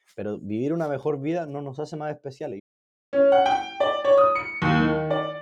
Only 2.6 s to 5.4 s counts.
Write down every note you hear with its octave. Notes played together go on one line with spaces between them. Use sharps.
C#4
F#5
G5
D5
C#5
D#6
C#7
D#2
D#3
D5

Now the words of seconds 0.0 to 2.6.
Pero vivir una mejor vida no nos hace más especiales.